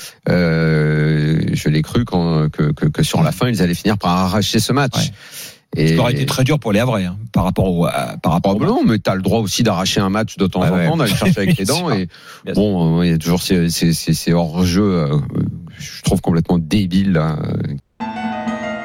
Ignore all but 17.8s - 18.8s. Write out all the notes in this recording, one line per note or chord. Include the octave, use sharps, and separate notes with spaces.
A2 A5
F#5
A2
D#5
A2 D#5
F5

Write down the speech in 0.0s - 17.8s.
euh, je l'ai cru quand, que, que, que sur la fin ils allaient finir par arracher ce match. Ouais. Et Ça aurait été très dur pour les Havrais hein, par rapport au à- par rapport au mais tu as le droit aussi d'arracher un match de temps Ouais, en ouais. temps, d'aller chercher avec les dents. Et Bien bon, euh, il y a toujours ces, ces, ces, ces hors-jeux, euh, je trouve complètement débiles, là,